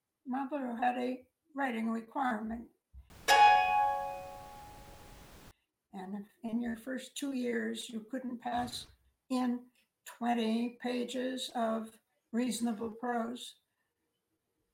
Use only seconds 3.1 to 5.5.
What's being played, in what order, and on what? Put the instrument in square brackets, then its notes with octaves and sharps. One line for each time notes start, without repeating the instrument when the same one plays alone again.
[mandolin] C#5 F#5 G#5